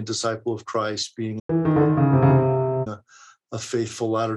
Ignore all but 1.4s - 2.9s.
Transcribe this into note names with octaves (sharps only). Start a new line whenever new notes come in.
E3
D#3
D3
D#3
C#3
C3
C#3
C3